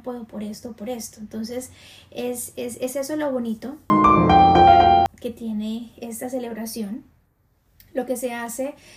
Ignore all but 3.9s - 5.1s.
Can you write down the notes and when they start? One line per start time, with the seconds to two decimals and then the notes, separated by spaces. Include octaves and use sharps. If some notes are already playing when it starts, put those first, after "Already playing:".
Already playing: D#3 G#3 D#4 C6
4.04 D6
4.17 F2
4.29 G5
4.55 F3 G5
4.67 F5
4.80 G5